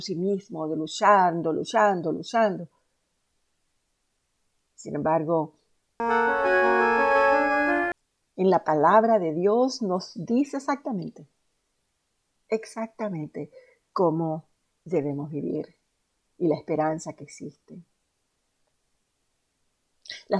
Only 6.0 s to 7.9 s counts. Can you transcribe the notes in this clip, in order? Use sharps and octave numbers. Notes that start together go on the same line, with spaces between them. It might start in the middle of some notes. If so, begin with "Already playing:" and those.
Already playing: A#3
A4 F#5
C#4
F#4 G#5
A#3
A4
C#4
A4
D4
D4
F4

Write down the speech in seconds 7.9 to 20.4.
en la palabra de Dios nos dice exactamente, exactamente cómo debemos vivir y la esperanza que existe. La